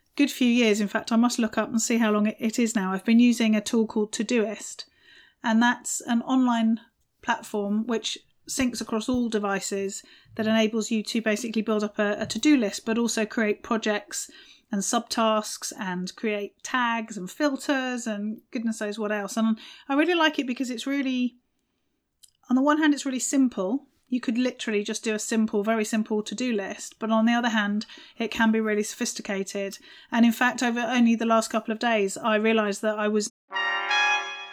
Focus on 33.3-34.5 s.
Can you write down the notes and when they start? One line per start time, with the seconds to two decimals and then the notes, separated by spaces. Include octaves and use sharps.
33.52 G3 C#4 F4 A#5
33.88 G#5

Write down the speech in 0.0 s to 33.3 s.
good few years. In fact, I must look up and see how long it is now. I've been using a tool called Todoist, and that's an online platform which syncs across all devices that enables you to basically build up a, a to-do list, but also create projects and subtasks and create tags and filters and goodness knows what else. And I really like it because it's really, on the one hand, it's really simple you could literally just do a simple, very simple to do list. But on the other hand, it can be really sophisticated. And in fact, over only the last couple of days, I realized that I was